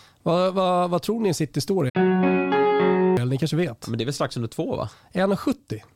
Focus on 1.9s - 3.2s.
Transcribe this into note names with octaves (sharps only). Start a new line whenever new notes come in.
F#3
C#4
G#4
F#3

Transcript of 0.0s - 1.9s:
Vad, vad, vad tror ni City står i?